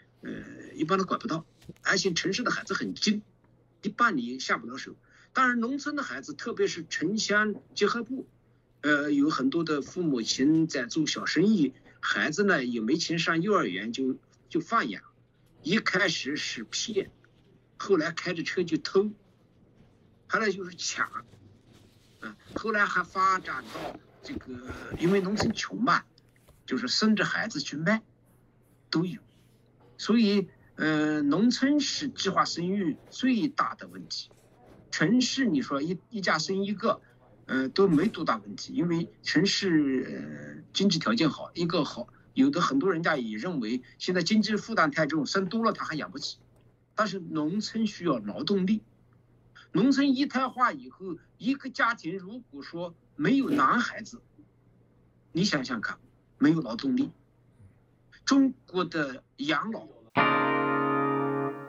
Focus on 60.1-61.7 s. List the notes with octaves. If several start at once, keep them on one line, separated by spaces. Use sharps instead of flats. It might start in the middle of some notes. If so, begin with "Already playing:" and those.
C#3 A#3 D4 D#4 F4 A#4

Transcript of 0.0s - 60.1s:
呃，一般都管不到，而且城市的孩子很精，一般你下不了手。当然，农村的孩子，特别是城乡结合部，呃，有很多的父母亲在做小生意，孩子呢也没钱上幼儿园，就就放养。一开始是骗，后来开着车就偷，后来就是抢，嗯，后来还发展到这个，因为农村穷嘛，就是生着孩子去卖，都有。所以，呃，农村是计划生育最大的问题。城市，你说一一家生一个，呃，都没多大问题，因为城市经济条件好，一个好，有的很多人家也认为现在经济负担太重，生多了他还养不起。但是农村需要劳动力，农村一胎化以后，一个家庭如果说没有男孩子，你想想看，没有劳动力，中国的养老